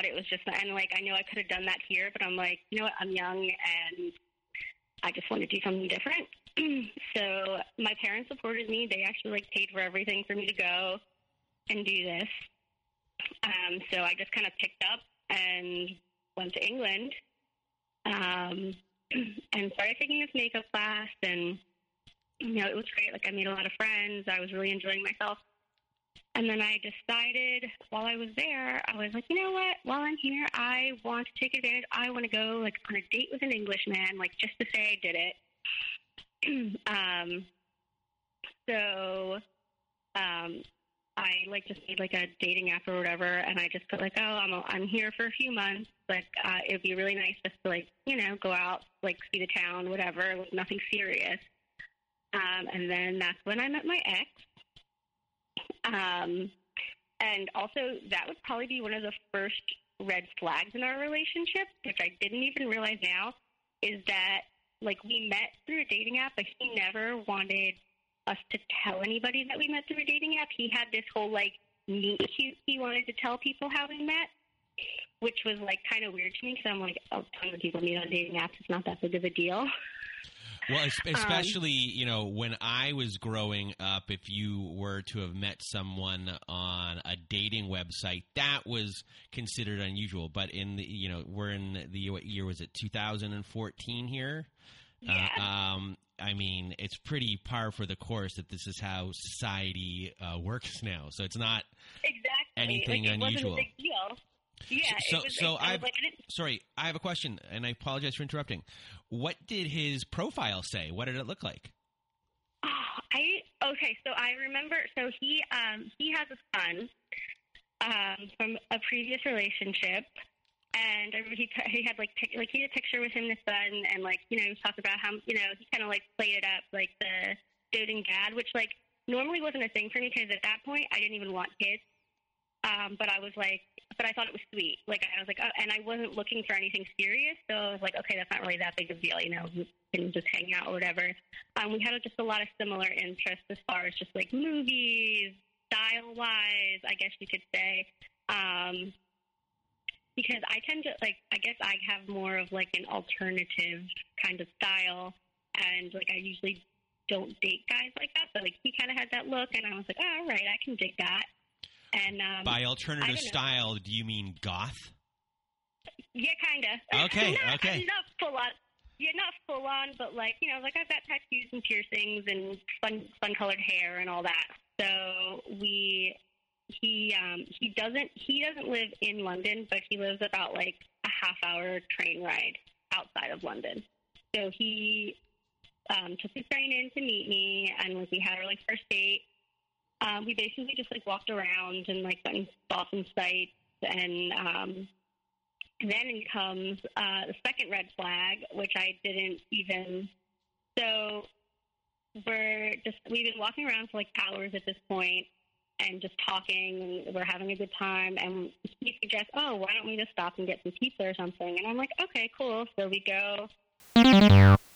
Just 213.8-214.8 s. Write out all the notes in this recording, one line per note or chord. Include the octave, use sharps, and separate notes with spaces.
A#3
C4
G3
G#3
G2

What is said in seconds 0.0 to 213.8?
It was just and like I know I could have done that here, but I'm like, you know what? I'm young and I just want to do something different. so my parents supported me. They actually like paid for everything for me to go and do this. Um, so I just kind of picked up and went to England um, and started taking this makeup class. And, you know, it was great. Like, I made a lot of friends. I was really enjoying myself. And then I decided while I was there, I was like, you know what? While I'm here, I want to take advantage. I want to go like on a date with an Englishman, like just to say I did it. um, so um, I like just made like a dating app or whatever, and I just put like, oh, I'm a, I'm here for a few months. Like, uh, it'd be really nice just to like, you know, go out, like see the town, whatever, Like, nothing serious. Um, and then that's when I met my ex. Um, and also that would probably be one of the first red flags in our relationship, which I didn't even realize now, is that like we met through a dating app, but he never wanted us to tell anybody that we met through a dating app. He had this whole like meet he, he wanted to tell people how we met, which was like kind of weird to me because I'm like, oh, tons of people meet on dating apps. It's not that big of a deal. Well, especially um, you know when I was growing up, if you were to have met someone on a dating website, that was considered unusual. But in the you know we're in the what year was it 2014 here. Yeah. Uh, um, I mean, it's pretty par for the course that this is how society uh, works now. So it's not exactly anything like, unusual. Yeah. So, was, so I like, sorry, I have a question, and I apologize for interrupting. What did his profile say? What did it look like? Oh, I okay. So I remember. So he um he has a son um from a previous relationship, and I he he had like like he had a picture with him and his son, and like you know he talked about how you know he kind of like played it up like the doting dad, which like normally wasn't a thing for me because at that point I didn't even want kids. Um, but I was like, but I thought it was sweet. Like I was like, oh, and I wasn't looking for anything serious, so I was like, okay, that's not really that big of a deal, you know. We can just hang out or whatever. Um, we had just a lot of similar interests as far as just like movies, style wise, I guess you could say. Um, because I tend to like, I guess I have more of like an alternative kind of style, and like I usually don't date guys like that. But like he kind of had that look, and I was like, oh, all right, I can dig that. And um, by alternative style, do you mean goth? Yeah, kind of. Okay, not, okay. Not full on. Yeah, not full on, but like you know, like I've got tattoos and piercings and fun, fun colored hair and all that. So we, he, um, he doesn't, he doesn't live in London, but he lives about like a half hour train ride outside of London. So he um, took the train in to meet me, and like we had our like first date um, we basically just like walked around and like went and saw some sights and um, then comes uh, the second red flag, which I didn't even. So we're just we've been walking around for like hours at this point and just talking and we're having a good time and he suggests, Oh, why don't we just stop and get some pizza or something? And I'm like, Okay, cool. So we go